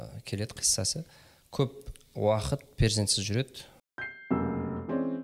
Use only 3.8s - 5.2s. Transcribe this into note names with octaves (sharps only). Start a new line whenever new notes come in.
G6 C7
F1 F#2 C#3 A#3 E6
E3 G#3 C4 C#4 D5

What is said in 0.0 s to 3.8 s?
келеді қиссасы. Көп уақыт перзентсіз жүреді.